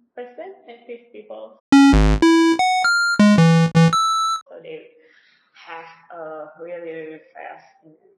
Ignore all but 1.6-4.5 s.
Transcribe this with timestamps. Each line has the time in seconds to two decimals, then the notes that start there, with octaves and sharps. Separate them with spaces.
1.72 C#4
1.93 G#1
2.22 E4
2.59 F#5
2.84 F6
3.19 G#3
3.38 E3
3.76 E3
3.93 E6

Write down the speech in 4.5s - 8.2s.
so they have a really, really fast